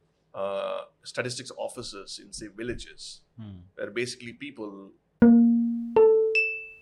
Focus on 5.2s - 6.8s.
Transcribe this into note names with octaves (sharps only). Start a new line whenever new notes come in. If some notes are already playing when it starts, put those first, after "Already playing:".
A#3
A4
E7